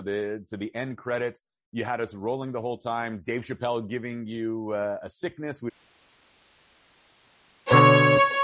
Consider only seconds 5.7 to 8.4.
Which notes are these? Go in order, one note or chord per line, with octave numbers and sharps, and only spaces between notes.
B2 D3 C#5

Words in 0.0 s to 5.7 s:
the, to the end credits. You had us rolling the whole time. Dave Chappelle giving you uh, a sickness. We